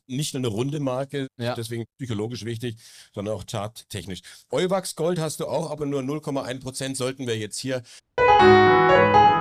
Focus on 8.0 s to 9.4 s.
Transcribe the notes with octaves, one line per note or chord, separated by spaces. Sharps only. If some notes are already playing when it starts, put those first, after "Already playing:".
B4
G#4
G#2 F#4
E3
C#5
G#2 B4
G#4
E3